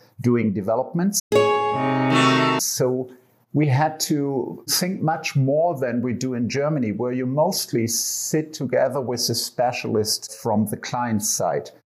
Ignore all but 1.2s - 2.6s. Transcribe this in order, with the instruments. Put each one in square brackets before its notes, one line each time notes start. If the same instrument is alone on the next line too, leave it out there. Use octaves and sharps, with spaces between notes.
[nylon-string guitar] G#4 C#5
[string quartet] C3 D#4
[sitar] D#3 A3 F#4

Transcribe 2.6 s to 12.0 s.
So we had to think much more than we do in Germany, where you mostly sit together with a specialist from the client side.